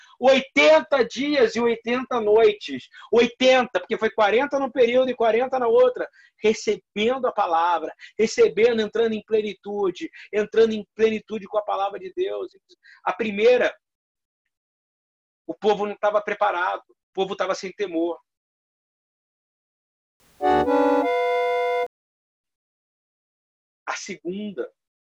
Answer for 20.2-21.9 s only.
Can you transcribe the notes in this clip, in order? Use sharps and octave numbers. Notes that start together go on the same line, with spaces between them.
D#2 D4 F#4 G#4 D5 F#5
C#4 D4 B4
B4 F5